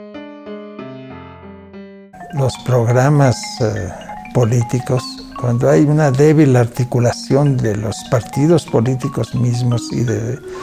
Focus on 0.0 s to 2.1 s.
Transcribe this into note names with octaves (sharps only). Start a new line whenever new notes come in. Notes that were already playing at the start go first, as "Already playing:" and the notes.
Already playing: G#3
D4
G#3
C3
F2
G3
G3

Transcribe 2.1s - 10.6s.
los programas eh, políticos, cuando hay una débil articulación de los partidos políticos mismos y de,